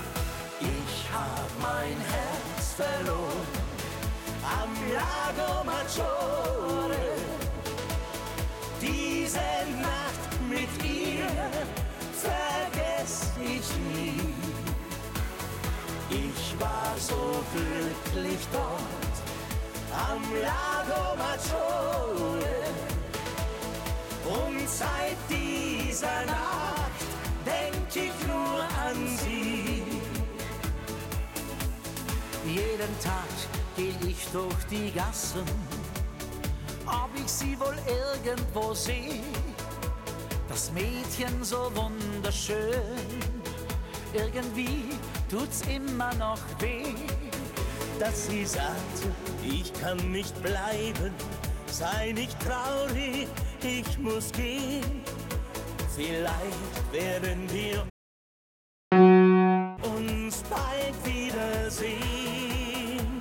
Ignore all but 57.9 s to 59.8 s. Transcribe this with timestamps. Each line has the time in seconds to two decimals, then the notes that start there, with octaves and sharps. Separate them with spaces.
58.92 F#3